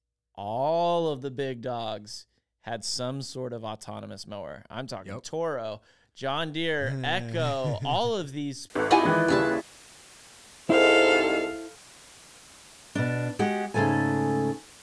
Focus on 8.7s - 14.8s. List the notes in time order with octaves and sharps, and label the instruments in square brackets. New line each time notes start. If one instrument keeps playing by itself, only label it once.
[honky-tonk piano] G#1 A4 [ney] B4
[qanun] E4 D5 D#5 [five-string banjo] F4 F#5 G#5 [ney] G4
[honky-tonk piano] D#3 E3 G#3 [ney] B4
[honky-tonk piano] D#2 C#3 G3 [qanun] G#4 E5 A5
[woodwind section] C2 G#2 [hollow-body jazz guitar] E4 C5 [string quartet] A4 F5
[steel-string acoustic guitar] B2 D4
G#3 F#4 G4 F#5
G#2 C#3 E3 A3 A4 G#5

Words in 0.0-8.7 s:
all of the big dogs had some sort of autonomous mower. I'm talking Yep. Toro, John Deere, Echo, all of these.